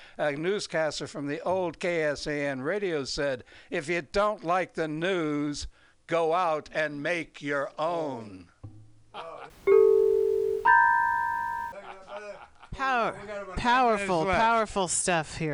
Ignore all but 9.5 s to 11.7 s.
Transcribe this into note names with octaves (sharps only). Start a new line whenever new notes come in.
G4 A4
A#5 B5 G6 A6